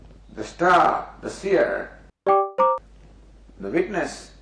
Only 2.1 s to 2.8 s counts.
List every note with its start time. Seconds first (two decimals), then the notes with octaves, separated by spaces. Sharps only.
2.26 G4 D5 G5 D6
2.58 C5 A#5 D6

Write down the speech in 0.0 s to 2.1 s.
दृष्टा द